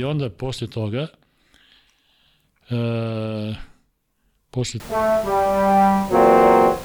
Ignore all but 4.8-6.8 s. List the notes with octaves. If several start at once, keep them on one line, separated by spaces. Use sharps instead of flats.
A3
G3
E2 A#2 F#3 A#3 C4